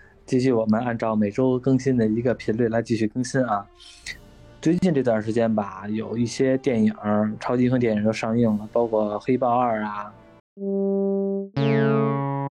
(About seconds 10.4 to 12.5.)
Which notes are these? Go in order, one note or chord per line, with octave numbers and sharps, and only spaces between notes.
G3
C#3 A3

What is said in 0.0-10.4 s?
继续我们按照每周更新的一个频率来继续更新啊。最近这段时间吧，有一些电影、超级英雄电影都上映了，包括《黑豹二》啊，